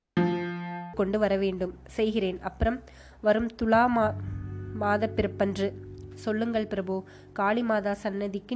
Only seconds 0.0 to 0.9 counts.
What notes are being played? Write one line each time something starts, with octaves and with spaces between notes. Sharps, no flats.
F3